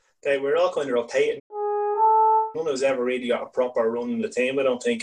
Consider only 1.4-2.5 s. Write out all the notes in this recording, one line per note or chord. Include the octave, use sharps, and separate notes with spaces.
G#4
A4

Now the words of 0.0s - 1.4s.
they were all kind of rotated.